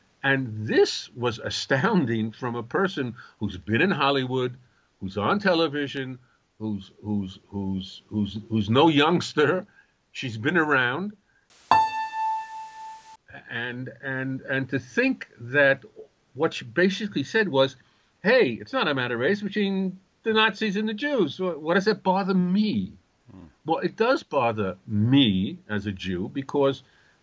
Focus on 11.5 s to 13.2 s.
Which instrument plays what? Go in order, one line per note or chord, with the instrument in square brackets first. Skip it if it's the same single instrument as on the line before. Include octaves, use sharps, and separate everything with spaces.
[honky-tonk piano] A5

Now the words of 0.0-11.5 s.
And this was astounding from a person who's been in Hollywood, who's on television, who's who's who's who's who's no youngster. She's been around,